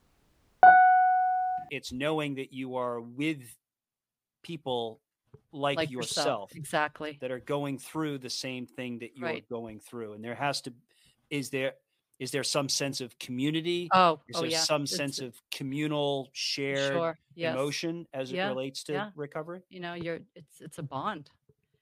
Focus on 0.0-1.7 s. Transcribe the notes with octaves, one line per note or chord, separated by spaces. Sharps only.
F#5